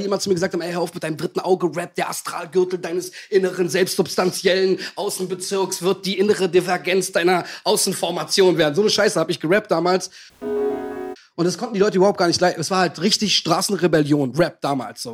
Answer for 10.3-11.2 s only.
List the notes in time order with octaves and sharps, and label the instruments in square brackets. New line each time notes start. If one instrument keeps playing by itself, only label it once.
[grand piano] B3 D#4 [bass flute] G#4
[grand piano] C#4 F#4
D#4 G#4
G#4
F#4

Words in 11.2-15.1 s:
Und das konnten die Leute überhaupt gar nicht leiden. Es war halt richtig Straßenrebellion, Rap damals so.